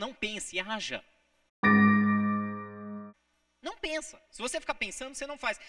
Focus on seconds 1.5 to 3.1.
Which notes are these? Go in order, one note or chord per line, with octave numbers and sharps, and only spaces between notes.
G#2 D6 A6 A#6 D7